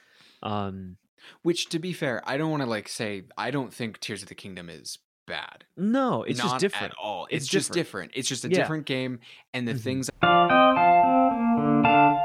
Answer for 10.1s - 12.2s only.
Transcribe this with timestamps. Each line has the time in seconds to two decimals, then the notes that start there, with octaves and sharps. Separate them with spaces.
10.23 F3 D5 F5
10.50 C4 D#5 G5
10.76 F3 F5 A5
11.03 C4
11.31 A#3
11.57 D3
11.84 D3 F5 A5